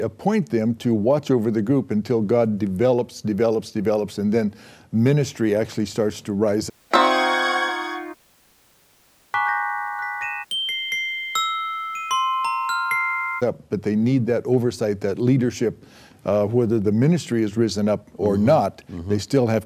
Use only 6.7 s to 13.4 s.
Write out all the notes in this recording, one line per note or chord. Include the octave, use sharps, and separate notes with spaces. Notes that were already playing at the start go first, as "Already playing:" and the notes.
C4 D#4 F4 E5 F#5 C#6 G#6
G#5 A#5 C#6 D6 F#6 B6
F#6 G6 A#6
F#6 B6
A#6 D#7 E7
G7
C7
C7
E6
D#7
C6
A#5
F6
C7